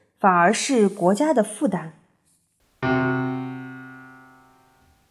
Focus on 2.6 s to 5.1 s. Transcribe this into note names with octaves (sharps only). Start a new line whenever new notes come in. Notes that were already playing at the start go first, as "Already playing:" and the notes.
C3 F#4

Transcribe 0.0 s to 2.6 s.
反而是国家的负担。